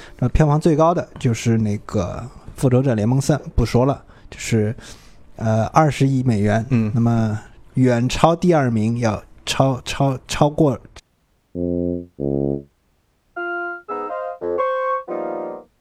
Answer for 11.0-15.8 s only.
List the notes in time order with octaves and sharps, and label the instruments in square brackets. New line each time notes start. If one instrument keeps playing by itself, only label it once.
[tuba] F2
C#2
[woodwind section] F4 F6
G#2 B3 D#4 G#4 E6
C5 D#5 F5
F2
C5 C#6
F3 G3 A#3 B3 D#4 F4